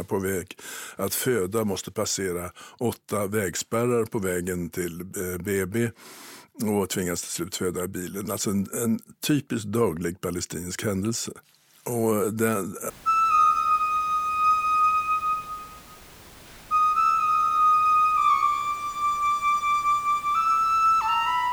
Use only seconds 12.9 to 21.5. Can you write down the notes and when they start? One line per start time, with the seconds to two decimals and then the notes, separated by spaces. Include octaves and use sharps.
13.06 E6
13.31 D#6
13.55 D#6
13.79 D#6
16.71 D#6
16.95 E6
17.19 D#6
18.17 D6
18.30 C#6
18.42 D6
20.35 E6
21.01 A5
21.08 A#5
21.26 B5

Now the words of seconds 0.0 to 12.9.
på väg att föda måste passera åtta vägspärrar på vägen till eh, BB och tvingas till slut föda i bilen. Alltså en, en typisk daglig palestinsk händelse. Och den,